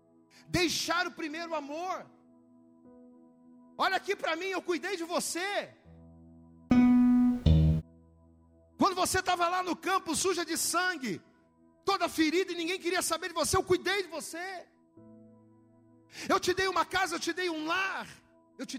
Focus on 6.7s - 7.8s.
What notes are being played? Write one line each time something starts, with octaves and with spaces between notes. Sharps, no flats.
B3
D#2